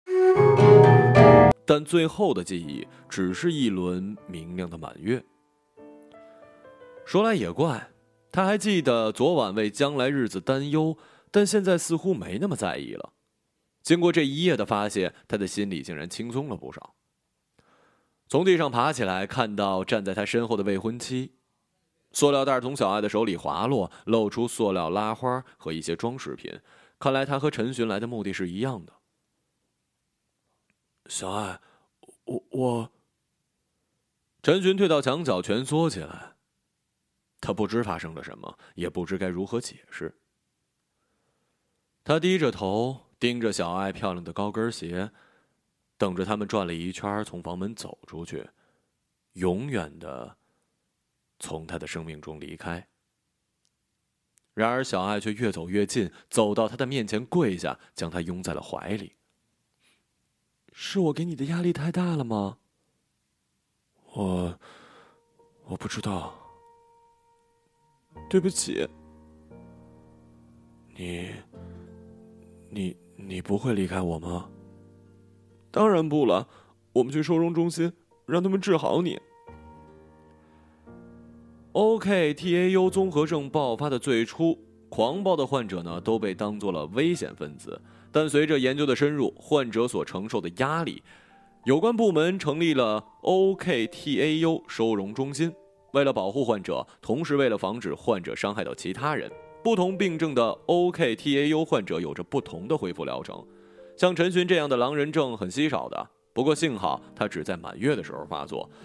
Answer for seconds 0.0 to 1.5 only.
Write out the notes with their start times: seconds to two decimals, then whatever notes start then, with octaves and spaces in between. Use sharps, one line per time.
0.08 F#4
0.35 A1 C3 G#4 C#6
0.57 B2 D#3 G#3 A#3 D4 F#4 G#4
0.84 A#2 G6 A6 D7
1.15 E2 G#2 C3 A#3 G4 G#4 D5 E5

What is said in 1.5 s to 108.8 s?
但最后的记忆只是一轮明亮的满月。说来也怪，他还记得昨晚为将来日子担忧，但现在似乎没那么在意了。经过这一夜的发泄，他的心里竟然轻松了不少。从地上爬起来，看到站在他身后的未婚妻，塑料袋从小爱的手里滑落，露出塑料拉花和一些装饰品。看来他和陈寻来的目的是一样的。小爱，我我。陈寻退到墙角，蜷缩起来。他不知发生了什么，也不知该如何解释。他低着头，盯着小爱漂亮的高跟鞋，等着他们转了一圈，从房门走出去，永远的从他的生命中离开。然而，小爱却越走越近，走到他的面前，跪下，将他拥在了怀里。是我给你的压力太大了吗？我我不知道，对不起。你你你不会离开我吗？当然不了，我们去收容中心，让他们治好你。OKTAU 综合症爆发的最初，狂暴的患者呢都被当做了危险分子。但随着研究的深入，患者所承受的压力，有关部门成立了 OKTAU 收容中心。为了保护患者，同时为了防止患者伤害到其他人，不同病症的 OKTAU 患者有着不同的恢复疗程。像陈寻这样的狼人症很稀少的，不过幸好他只在满月的时候发作，